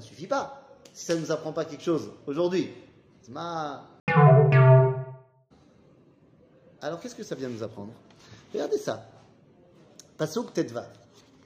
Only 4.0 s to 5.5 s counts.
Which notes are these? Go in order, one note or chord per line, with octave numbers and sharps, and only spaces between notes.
E3
D3
C3
D3
C3